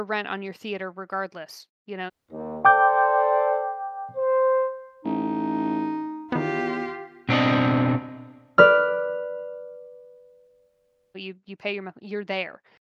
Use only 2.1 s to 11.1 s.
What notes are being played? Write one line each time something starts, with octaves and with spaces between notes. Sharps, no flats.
D#2
A4 C5 D5 G5 D6 G6
C5
A1 D#4
E2 D#3 B3 F4 G4
B2 C4 D4 D#5
B4 D5 F6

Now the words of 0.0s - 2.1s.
rent on your theater regardless. You know,